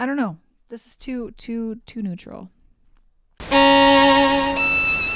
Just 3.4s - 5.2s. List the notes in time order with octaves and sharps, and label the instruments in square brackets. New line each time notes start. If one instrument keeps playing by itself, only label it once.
[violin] C#4 A#5
E6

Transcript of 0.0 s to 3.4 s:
I don't know. This is too too too neutral.